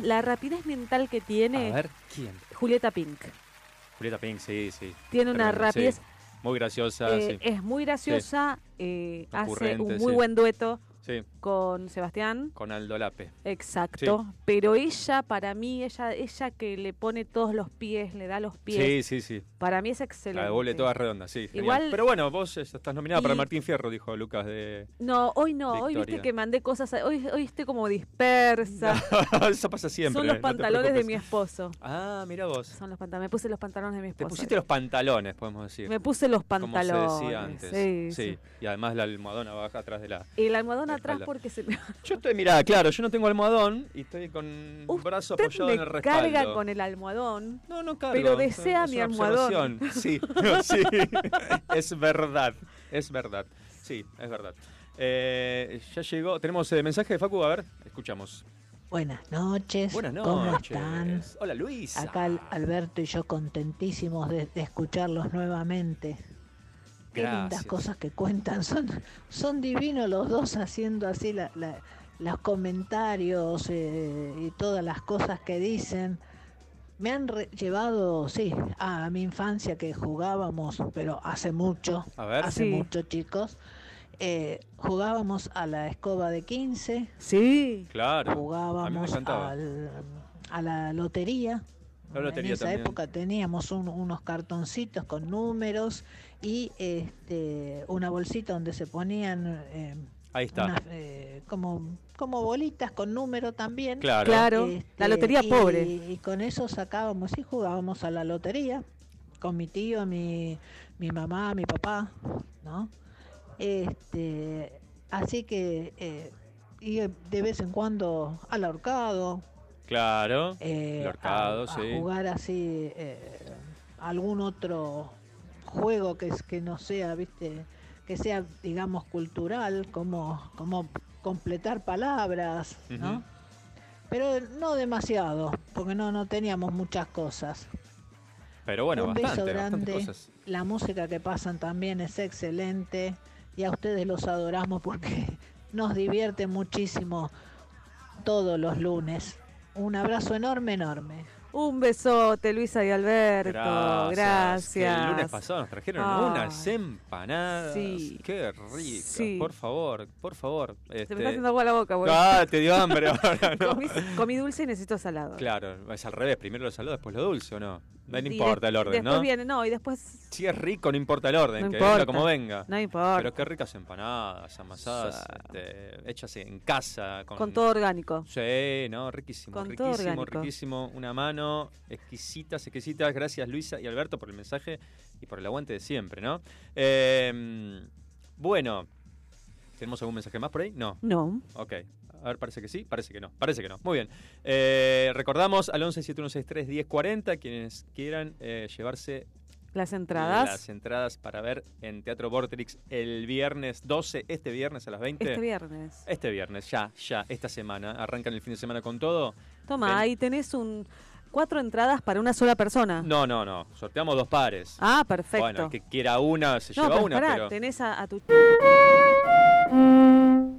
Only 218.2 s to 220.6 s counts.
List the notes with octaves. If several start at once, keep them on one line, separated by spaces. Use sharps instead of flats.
A#4
C#5
F5
C4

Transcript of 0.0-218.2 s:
la rapidez mental que tiene A ver, ¿quién? Julieta Pink. Julieta Pink, sí, sí. Tiene una Tremendo, rapidez, sí. Muy graciosa, eh, sí. es muy graciosa, eh, hace un muy buen dueto. Sí, con Sebastián. con Aldo Lape. Exacto, pero ella, para mí, ella, ella que le pone todos los pies, le da los pies, Sí, sí, sí. para mí es La excelente. devuelve toda redonda, sí. genial. Igual- Pero bueno, vos estás nominada para Martín Fierro, dijo Lucas de. No, hoy no, hoy viste que mandé cosas, hoy, hoy estoy como dispersa. Eso pasa siempre. Son los no te pantalones de mi esposo. Ah, mira vos. Son los pantalones, me puse los pantalones de mi Te esposo. pusiste los pantalones, podemos decir. Me puse los Como pantalones. se decía antes. Sí, Sí, sí. Y además la almohadona baja atrás de la. Y La atrás espalda. Porque se me... Yo estoy, mirá, claro, yo no tengo almohadón y estoy con un brazo Usted apoyado me en el respaldo. carga con el almohadón. No, no cargo. Pero desea es mi almohadón. Sí, sí. es verdad, es verdad. Sí, es verdad. Eh, ya llegó. Tenemos eh, mensaje de Facu, a ver, escuchamos. Buenas noches. Buenas ¿Cómo noches. están? Hola Luisa. Acá Al- Alberto y yo contentísimos de, de escucharlos nuevamente. Qué lindas Gracias. cosas que cuentan. Son, son divinos los dos haciendo así la- la- los comentarios eh, y todas las cosas que dicen. Me han re- llevado, sí, a mi infancia que jugábamos, pero hace mucho, A ver. hace Sí. mucho chicos. Eh, jugábamos a la escoba de 15, Sí. Claro. A mí me jugábamos al- a la lotería. En esa también. época teníamos un- unos cartoncitos con números y este, una bolsita donde se ponían eh, Ahí está. unas, eh, como, como bolitas con número también. Claro. Claro. Este, la lotería y- pobre. Y con eso sacábamos y jugábamos a la lotería con mi tío, mi, mi mamá, mi papá, ¿no? Este, así que eh, y de vez en cuando al ahorcado, Claro. eh, el ahorcado, a, a sí. jugar así eh, algún otro juego que es que no sea, viste, que sea digamos cultural, como como completar palabras, ¿no? Pero no demasiado, porque no no teníamos muchas cosas. Pero bueno, Un bastante, beso grande. cosas. La música que pasan también es excelente y a ustedes los adoramos porque nos divierte muchísimo todos los lunes. Un abrazo enorme, enorme. Un besote, Luisa y Alberto. Gracias. Que el lunes pasado nos trajeron Ah. unas empanadas. Sí. Qué ricas. Sí. Por favor, por favor. Se me Este- está haciendo agua la boca, güey. Ah, te dio hambre ahora, ¿no? comí, comí dulce y necesito salado. Claro, es al revés. Primero lo salado, después lo dulce, ¿o no? No, importa el orden, después ¿no? viene, no, y después Si es rico, no importa el orden, No que importa. venga como venga. No importa. Pero qué ricas empanadas, amasadas, este, hechas en casa. Con, con todo orgánico. Sí, no, riquísimo, Con riquísimo, riquísimo. Una mano, exquisitas, exquisitas. Gracias Luisa y Alberto por el mensaje y por el aguante de siempre, ¿no? Eh, bueno, ¿tenemos algún mensaje más por ahí? No. No. Ok. A ver, parece que sí, parece que no, parece que no. Muy bien. Eh, recordamos al 1171631040 quienes quieran eh, llevarse Las entradas. las entradas para ver en Teatro Vorterix el viernes 12, este viernes a las 20. Este viernes. Este viernes, ya, ya, esta semana. Arrancan el fin de semana con todo. Toma, Ven. ahí tenés un cuatro entradas para una sola persona. No, no, no. Sorteamos dos pares. Ah, perfecto. Bueno, el que quiera una se no, lleva pero una, pará, pero. tenés a, a tu